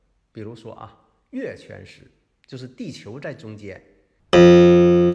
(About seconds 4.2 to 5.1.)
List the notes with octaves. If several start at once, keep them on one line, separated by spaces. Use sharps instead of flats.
F2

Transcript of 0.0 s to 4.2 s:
比如说啊，月全食。就是地球在中间，